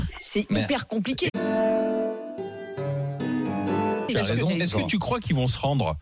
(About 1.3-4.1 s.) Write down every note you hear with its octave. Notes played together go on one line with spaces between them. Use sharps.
G#3 A3 B3 D4 E4 F4
G4
C#3
B3 D#4 G#4
G2 G#5
G#3 F4 G4 A4 B4 C#5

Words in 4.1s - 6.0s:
Tu que-. Est-ce que tu crois qu'ils vont se rendre?